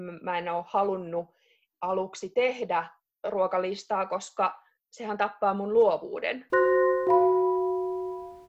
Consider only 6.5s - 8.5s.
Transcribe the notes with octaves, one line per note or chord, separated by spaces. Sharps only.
F#4 C5 C6 F#6 A#6
F#4 F5 B5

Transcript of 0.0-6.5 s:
mä en ole halunnut aluksi tehdä ruokalistaa, koska sehän tappaa mun luovuuden.